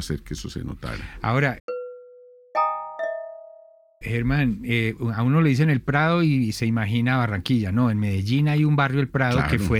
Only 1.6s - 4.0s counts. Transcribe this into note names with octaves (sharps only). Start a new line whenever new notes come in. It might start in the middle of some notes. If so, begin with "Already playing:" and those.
B4
D#5 G5 G#5 A#5 D#6
D#5 E5